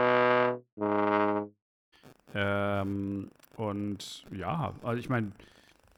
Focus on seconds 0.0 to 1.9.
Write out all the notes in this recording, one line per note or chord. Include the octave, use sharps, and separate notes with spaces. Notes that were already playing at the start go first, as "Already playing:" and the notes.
Already playing: B2
G#2